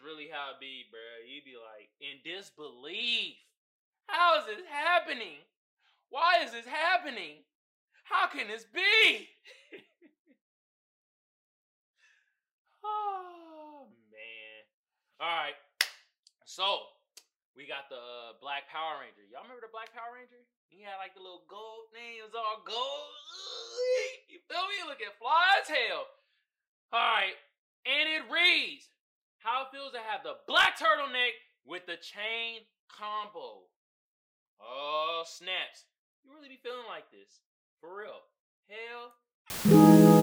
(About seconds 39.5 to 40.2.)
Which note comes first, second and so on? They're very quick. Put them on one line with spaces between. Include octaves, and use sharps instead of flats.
G#3 E3 G#4 D#4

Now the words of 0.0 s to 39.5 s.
is really how it be, bro. You be like in disbelief. How is this happening? Why is this happening? How can this be? oh man. All right. So we got the uh, Black Power Ranger. Y'all remember the Black Power Ranger? He had like the little gold thing. It was all gold. You feel me? Look at fly as hell. All right. And it reads how it feels to have the black turtleneck with the chain combo. Oh, snaps. You really be feeling like this. For real. Hell